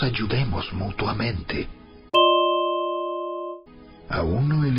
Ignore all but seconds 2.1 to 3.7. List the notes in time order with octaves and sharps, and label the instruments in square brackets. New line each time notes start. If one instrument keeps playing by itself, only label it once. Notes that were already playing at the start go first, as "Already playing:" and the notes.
[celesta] F4 D5 D#5 C6 E7 G7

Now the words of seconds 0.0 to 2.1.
ayudemos mutuamente.